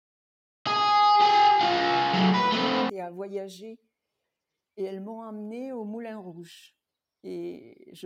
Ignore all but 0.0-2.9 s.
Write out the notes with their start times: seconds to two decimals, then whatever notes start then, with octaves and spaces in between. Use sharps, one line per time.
0.67 G#4
1.21 G4 G#5
1.61 F4 G#4
2.13 F#3 A3
2.34 B4
2.52 A3 C4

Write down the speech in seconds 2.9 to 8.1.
et à voyager. Et elles m'ont emmenée au Moulin Rouge. Et je